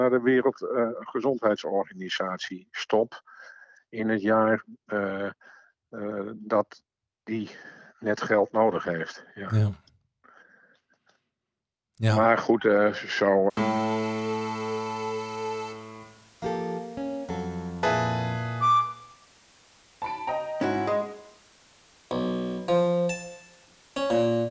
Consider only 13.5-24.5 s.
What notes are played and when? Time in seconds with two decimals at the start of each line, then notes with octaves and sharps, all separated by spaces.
13.57 A2 A4
16.42 F3 A#3 G4 A4
16.97 C#4
17.29 F2 F#3 A4
17.83 A#2 E4 G#4 B4 A5
18.61 D6
20.02 A5 B5 D7
20.27 D#5 G5 A#5
20.61 G#2 C#4 E4 F#4
20.87 G#3 D#5
22.11 B1
22.68 F3
23.09 A5
23.96 C#4
24.10 A#2